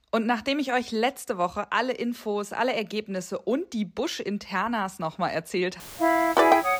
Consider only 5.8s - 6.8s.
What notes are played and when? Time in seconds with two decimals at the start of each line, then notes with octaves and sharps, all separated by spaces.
5.99 E4 F5
6.37 E4 F#4 G#4 B4 D5 G#5
6.52 G5
6.63 C#5 F#5 D#6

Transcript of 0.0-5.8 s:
Und nachdem ich euch letzte Woche alle Infos, alle Ergebnisse und die Busch-Internas nochmal erzählt